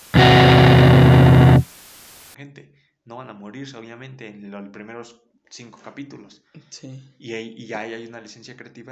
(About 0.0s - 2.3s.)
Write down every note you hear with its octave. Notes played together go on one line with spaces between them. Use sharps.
E2 C3 F#4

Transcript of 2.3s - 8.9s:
gente. No van a morirse, obviamente, en los primeros cinco capítulos. Sí. Y, y ahí hay una licencia creativa